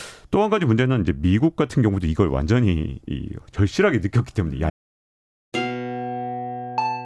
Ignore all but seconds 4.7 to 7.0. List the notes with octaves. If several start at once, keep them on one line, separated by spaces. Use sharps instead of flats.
B2 F5
A5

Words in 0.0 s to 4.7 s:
또 한 가지 문제는 이제 미국 같은 경우도 이걸 완전히 이 절실하게 느꼈기 때문에 야